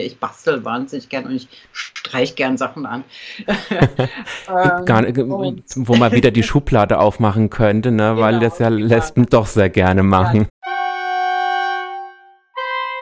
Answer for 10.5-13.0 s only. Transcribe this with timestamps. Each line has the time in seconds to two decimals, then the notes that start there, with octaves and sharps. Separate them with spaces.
10.65 F#4 F#5 G5
12.56 C5 B5 C6